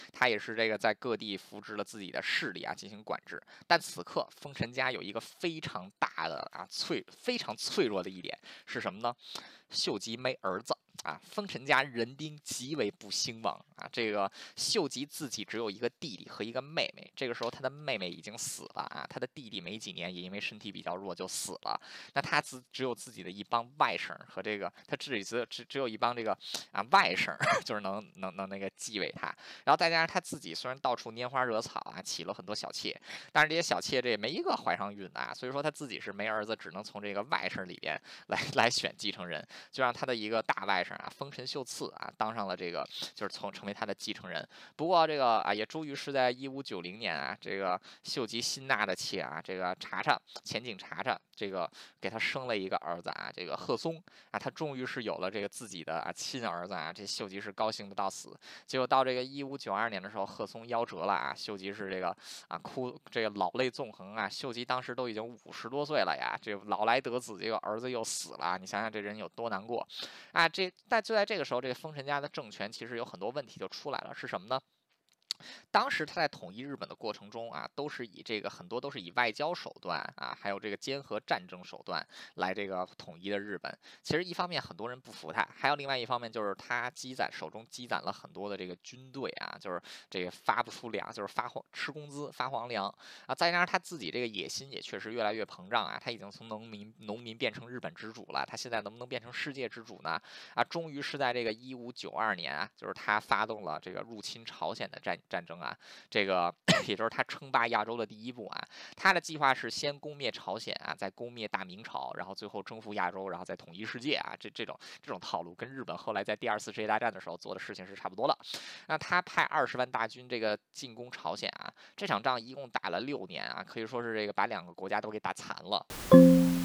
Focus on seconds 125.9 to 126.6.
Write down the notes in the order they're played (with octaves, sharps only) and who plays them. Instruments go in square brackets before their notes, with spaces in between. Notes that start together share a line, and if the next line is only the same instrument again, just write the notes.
[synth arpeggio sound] F3 C4 C5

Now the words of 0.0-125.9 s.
他也是这个在各地扶植了自己的势力啊，进行管制。但此刻丰臣家有一个非常大的啊脆非常脆弱的一点是什么呢？秀吉没儿子。啊，丰臣家人丁极为不兴旺啊！这个秀吉自己只有一个弟弟和一个妹妹，这个时候他的妹妹已经死了啊，他的弟弟没几年也因为身体比较弱就死了。那他自只有自己的一帮外甥和这个他自己只只只有一帮这个啊外甥， 就是能能能那个继位他。然后再加上他自己虽然到处拈花惹草啊，起了很多小妾，但是这些小妾这也没一个怀上孕的啊，所以说他自己是没儿子，只能从这个外甥里边来来选继承人，就让他的一个大外甥。啊，丰臣秀次啊，当上了这个，就是从成为他的继承人。不过这个啊，也终于是在一五九零年啊，这个秀吉新纳的妾啊，这个查查前景查查，这个给他生了一个儿子啊，这个贺松啊，他终于是有了这个自己的啊亲儿子啊，这秀吉是高兴的到死。结果到这个一五九二年的时候，贺松夭折了啊，秀吉是这个啊哭，这个老泪纵横啊。秀吉当时都已经五十多岁了呀，这老来得子，这个儿子又死了，你想想这人有多难过啊！这。但就在这个时候，这个封神家的政权其实有很多问题就出来了，是什么呢？当时他在统一日本的过程中啊，都是以这个很多都是以外交手段啊，还有这个兼合战争手段来这个统一的日本。其实一方面很多人不服他，还有另外一方面就是他积攒手中积攒了很多的这个军队啊，就是这个发不出粮，就是发黄吃工资发黄粮啊。再加上他自己这个野心也确实越来越膨胀啊，他已经从农民农民变成日本之主了。他现在能不能变成世界之主呢？啊，终于是在这个一五九二年啊，就是他发动了这个入侵朝鲜的战。战争啊，这个也就是他称霸亚洲的第一步啊。他的计划是先攻灭朝鲜啊，再攻灭大明朝，然后最后征服亚洲，然后再统一世界啊。这这种这种套路跟日本后来在第二次世界大战的时候做的事情是差不多的。那他派二十万大军这个进攻朝鲜啊，这场仗一共打了六年啊，可以说是这个把两个国家都给打残了。